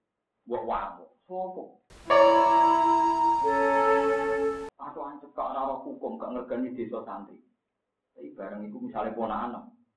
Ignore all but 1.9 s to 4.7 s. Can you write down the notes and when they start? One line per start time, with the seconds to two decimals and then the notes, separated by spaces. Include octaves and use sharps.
2.10 E4 C#5 D5 A#5
3.43 C#4 A4